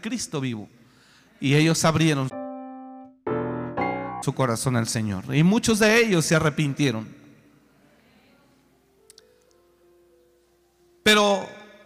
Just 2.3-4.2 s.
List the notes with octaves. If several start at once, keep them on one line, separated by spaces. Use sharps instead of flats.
C4 D5
E1 B2 D4 F4 A4
B1 C#4 C7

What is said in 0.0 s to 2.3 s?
Cristo vivo. Y ellos abrieron